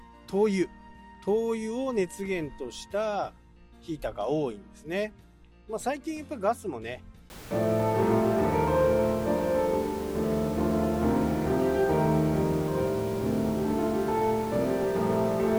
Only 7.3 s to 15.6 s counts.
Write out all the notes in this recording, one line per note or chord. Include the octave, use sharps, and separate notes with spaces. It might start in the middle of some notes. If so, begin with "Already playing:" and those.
A2 F3 A3 D5
A4
C2 A#2 A3 G4
F4
G4
D#2 D3 F3 A#3 A4
A#4
C5
A#2 A3
G2 F3 A#3 D5
C5
A4
D2 D3 G3
D#2 D3 F3 A3
D#2 D3 F3 A3 F4
F4
D2 C3 D#3 A#3
C2 C3 F3 G4
G4
G4
D#2 D#3 A3 A#4
F2 D#3 G3 A#3
C5
A2 G3 A#3 A#4
D2 C3 D#3 A3
G4
G2 D3 A3 A4
F4
G4
A#2 A3 A4
C2 C3 F3 A#3 D5
G4
G4
C2 A#2 F3 A3
A#2 A3 G4